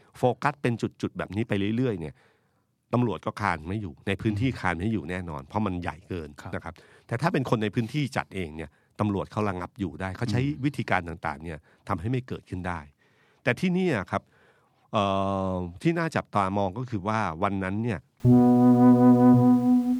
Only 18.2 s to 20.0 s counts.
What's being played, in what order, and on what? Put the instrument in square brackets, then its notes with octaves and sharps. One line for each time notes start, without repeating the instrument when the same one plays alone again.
[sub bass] B2 [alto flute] B3